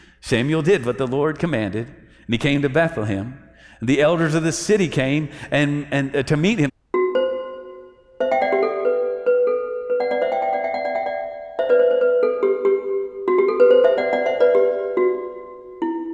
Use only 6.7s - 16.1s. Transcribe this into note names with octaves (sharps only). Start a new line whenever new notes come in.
F#4
C5
C5 E5
E5 G5
D5 F#5
G4
A4
B4
B4
A4
B4
D5 F#5
D5 F#5
C5 E5
E5 G5
E5 G5
D5 F#5
E5 G5
D5 F#5
D5 F#5
E5 G5
D5 F#5
C5 E5
B4 D5
C5
C5
B4
A4
G4
G4
F#4
G4
A4
B4
C5
C5 E5
D5 F#5
D5 F#5
C5 E5
B4 D5
G4
F#4
E4